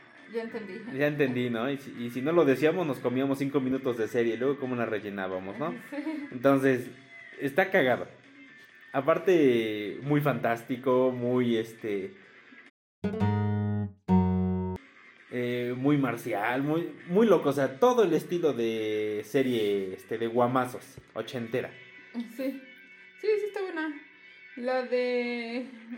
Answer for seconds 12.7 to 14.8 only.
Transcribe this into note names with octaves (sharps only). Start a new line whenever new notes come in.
G#3
A3
G#2 G#3
F#2 F#3